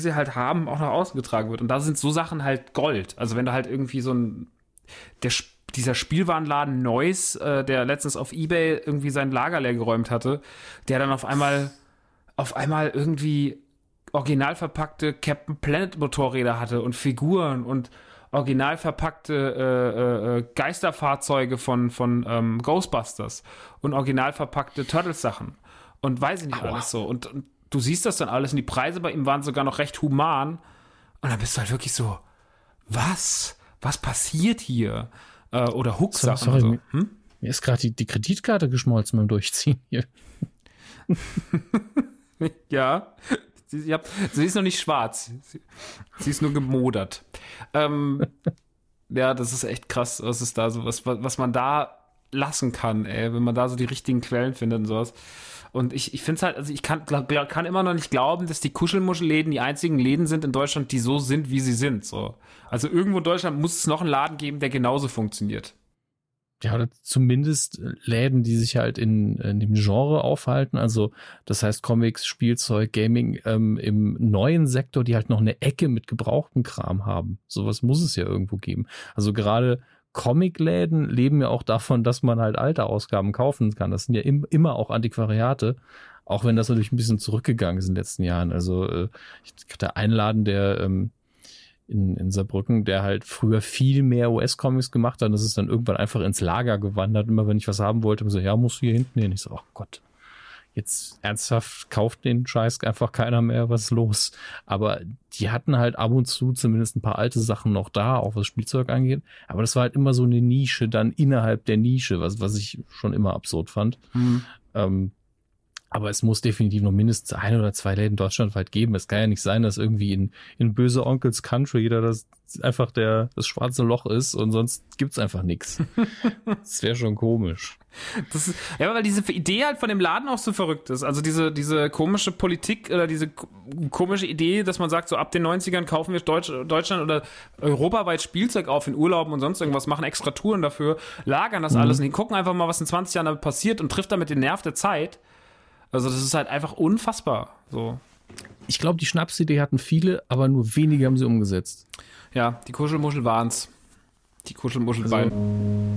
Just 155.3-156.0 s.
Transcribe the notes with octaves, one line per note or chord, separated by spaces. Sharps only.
G#2
G#2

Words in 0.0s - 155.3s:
sie halt haben, auch nach außen getragen wird. Und da sind so Sachen halt Gold. Also wenn du halt irgendwie so ein der dieser Spielwarenladen Neuss, äh, der letztens auf Ebay irgendwie sein Lager leer geräumt hatte, der dann auf einmal, auf einmal irgendwie original verpackte Captain Planet Motorräder hatte und Figuren und original verpackte äh, äh, Geisterfahrzeuge von, von ähm, Ghostbusters und original verpackte Turtles Sachen und weiß ich nicht Aua. alles so. Und, und du siehst das dann alles und die Preise bei ihm waren sogar noch recht human. Und dann bist du halt wirklich so, was? Was passiert hier? Äh, oder Hook-Sachen. Sorry, so. hm? mir ist gerade die, die Kreditkarte geschmolzen beim Durchziehen hier. ja, sie, hab, sie, ist noch nicht schwarz. Sie, sie ist nur gemodert. Ähm, ja, das ist echt krass, was ist da so, was, was man da lassen kann, ey, wenn man da so die richtigen Quellen findet und sowas. Und ich, ich finde es halt, also ich kann, glaub, kann immer noch nicht glauben, dass die Kuschelmuschelläden die einzigen Läden sind in Deutschland, die so sind, wie sie sind. So. Also irgendwo in Deutschland muss es noch einen Laden geben, der genauso funktioniert. Ja, oder zumindest Läden, die sich halt in, in dem Genre aufhalten. Also das heißt Comics, Spielzeug, Gaming ähm, im neuen Sektor, die halt noch eine Ecke mit gebrauchten Kram haben. Sowas muss es ja irgendwo geben. Also gerade Comicläden leben ja auch davon, dass man halt alte Ausgaben kaufen kann. Das sind ja im, immer auch Antiquariate, auch wenn das natürlich ein bisschen zurückgegangen ist in den letzten Jahren. Also äh, ich hatte einen Laden, der ähm, in, in Saarbrücken, der halt früher viel mehr US-Comics gemacht hat. Und das ist dann irgendwann einfach ins Lager gewandert. Immer wenn ich was haben wollte, so, ja, musst du hier hinten hin. Ich so, oh Gott, jetzt ernsthaft kauft den Scheiß einfach keiner mehr, was ist los? Aber die hatten halt ab und zu zumindest ein paar alte Sachen noch da, auch was Spielzeug angeht. Aber das war halt immer so eine Nische dann innerhalb der Nische, was, was ich schon immer absurd fand. Mhm. Ähm, aber es muss definitiv noch mindestens ein oder zwei Läden deutschlandweit geben. Es kann ja nicht sein, dass irgendwie in, in böse Onkels Country jeder das einfach der, das schwarze Loch ist und sonst gibt's einfach nichts. Das wäre schon komisch. Das ist, ja, weil diese Idee halt von dem Laden auch so verrückt ist. Also diese, diese komische Politik oder diese komische Idee, dass man sagt, so ab den 90ern kaufen wir Deutsch, Deutschland oder europaweit Spielzeug auf in Urlauben und sonst irgendwas, machen extra Touren dafür, lagern das mhm. alles und die gucken einfach mal, was in 20 Jahren damit passiert und trifft damit den Nerv der Zeit. Also das ist halt einfach unfassbar. So. Ich glaube, die Schnapsidee hatten viele, aber nur wenige haben sie umgesetzt. Ja, die Kuschelmuschel waren's. Die Kuschelmuschelbein